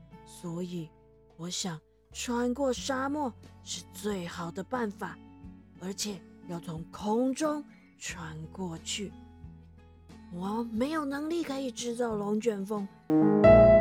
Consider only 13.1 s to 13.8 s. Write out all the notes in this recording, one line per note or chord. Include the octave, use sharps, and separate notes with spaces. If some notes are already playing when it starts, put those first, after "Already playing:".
Already playing: D#3
G#3
A#1 E5